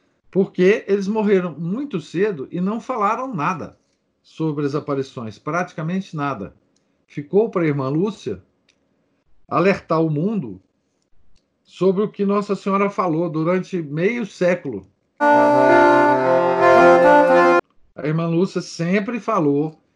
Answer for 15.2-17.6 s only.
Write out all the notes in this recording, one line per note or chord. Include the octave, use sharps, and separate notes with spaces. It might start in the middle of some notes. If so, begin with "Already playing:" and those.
Already playing: A#3 D4
C3
C3
F4
C3
C3
F3
C3
F4
A#3
F3 C4
F3
D4
F3
C4
F4
C4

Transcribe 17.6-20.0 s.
A irmã Lúcia sempre falou